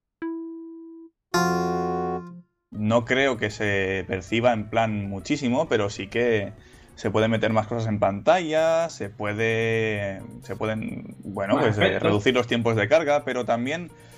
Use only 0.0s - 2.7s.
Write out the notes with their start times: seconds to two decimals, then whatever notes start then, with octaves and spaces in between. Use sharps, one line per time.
0.22 E4
1.34 F2 F3 F4 F#4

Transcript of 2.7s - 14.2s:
No creo que se perciba en plan muchísimo, pero sí que se puede meter más cosas en pantalla, se puede. se pueden. bueno, Más pues eh, efectos. reducir los tiempos de carga, pero también